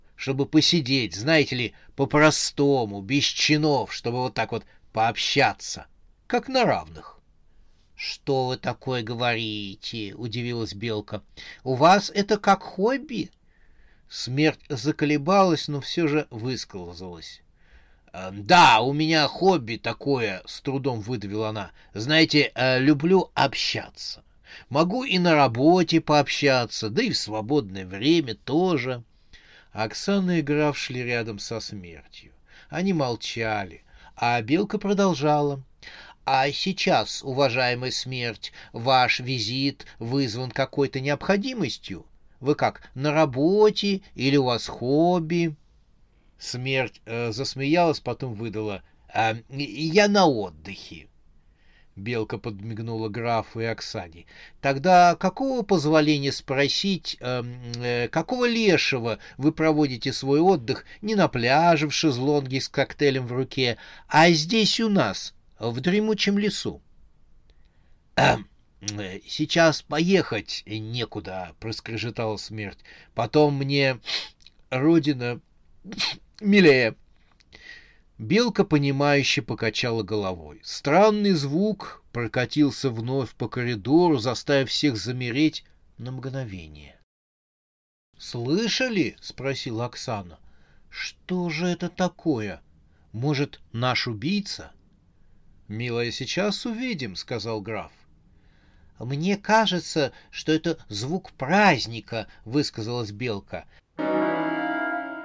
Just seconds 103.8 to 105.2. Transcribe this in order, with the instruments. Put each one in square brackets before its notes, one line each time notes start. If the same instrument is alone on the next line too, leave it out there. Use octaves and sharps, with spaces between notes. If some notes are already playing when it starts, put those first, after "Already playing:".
[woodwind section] E3 G3 F#4 [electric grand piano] C#4 D#4
[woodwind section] E4 F5